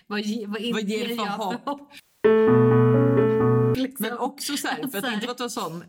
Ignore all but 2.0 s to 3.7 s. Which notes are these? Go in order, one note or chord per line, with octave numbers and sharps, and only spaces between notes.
A3
B2
B2
C#4
A3
B2